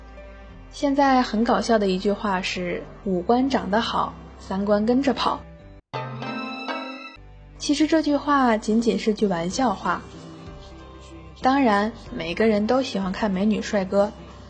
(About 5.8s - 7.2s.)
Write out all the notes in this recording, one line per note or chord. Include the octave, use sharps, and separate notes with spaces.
C3 A3 A#3 G4 A4 D#5 D#6
G3 C4 D#4 E6
D#4 C#5 E5 B6 C7